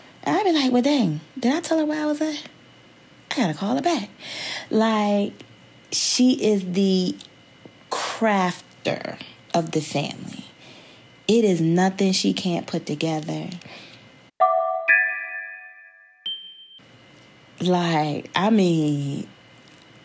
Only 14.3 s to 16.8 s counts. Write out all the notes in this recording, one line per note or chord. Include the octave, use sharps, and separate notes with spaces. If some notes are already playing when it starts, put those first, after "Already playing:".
E5 F#5 D6
G#6 A6 B6 D7 D#7
G7